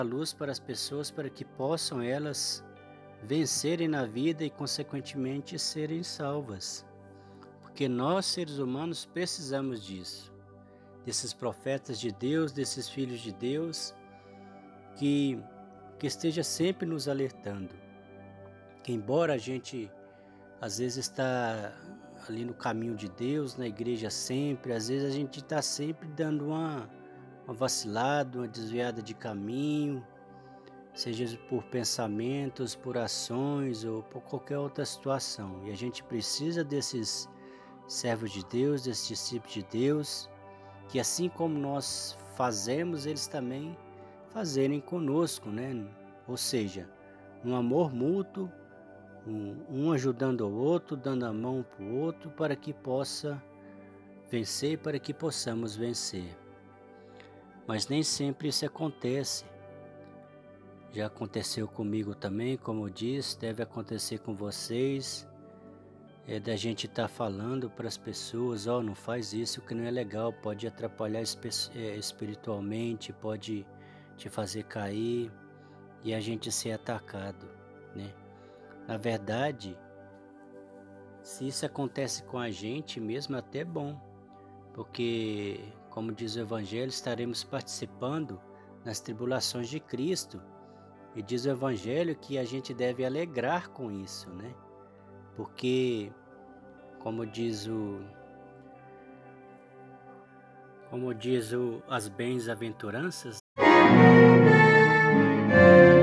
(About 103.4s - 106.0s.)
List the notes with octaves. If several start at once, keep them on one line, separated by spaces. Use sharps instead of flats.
D#4 F4 G4 G#4 B4 C#5
B2 F3 G#3 F#4 A#4
D#3 A3 A4
A2 G#3 C#4
F#2 D3 C4 F4 C5 D5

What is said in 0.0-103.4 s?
luz para as pessoas para que possam elas vencerem na vida e, consequentemente, serem salvas. Porque nós, seres humanos, precisamos disso. Desses profetas de Deus, desses filhos de Deus, que, que esteja sempre nos alertando. Que, embora a gente às vezes está ali no caminho de Deus, na igreja sempre, às vezes a gente está sempre dando uma uma vacilada, uma desviada de caminho, seja por pensamentos, por ações ou por qualquer outra situação. E a gente precisa desses servos de Deus, desses discípulos de Deus, que assim como nós fazemos, eles também fazerem conosco, né? Ou seja, um amor mútuo, um, ajudando o outro, dando a mão para o outro, para que possa vencer, para que possamos vencer. Mas nem sempre isso acontece. Já aconteceu comigo também, como eu disse, deve acontecer com vocês. É da gente estar tá falando para as pessoas, ó, oh, não faz isso que não é legal, pode atrapalhar é, espiritualmente, pode te fazer cair e a gente ser atacado, né? Na verdade, se isso acontece com a gente mesmo, é até bom, porque como diz o Evangelho, estaremos participando nas tribulações de Cristo. E diz o Evangelho que a gente deve alegrar com isso, né? Porque, como diz o. Como diz o, as bens-aventuranças,